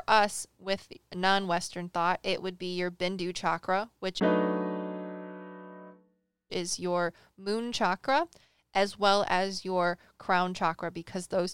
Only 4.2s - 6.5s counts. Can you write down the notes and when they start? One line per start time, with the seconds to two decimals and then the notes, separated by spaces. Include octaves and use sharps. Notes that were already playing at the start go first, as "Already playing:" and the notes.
4.21 F#3 A3 D4 D#4 B4 D#5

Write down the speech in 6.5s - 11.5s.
is your moon chakra, as well as your crown chakra, because those